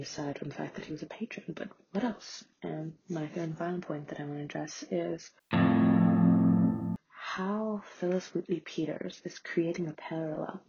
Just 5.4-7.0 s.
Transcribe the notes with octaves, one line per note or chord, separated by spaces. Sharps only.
F2 A2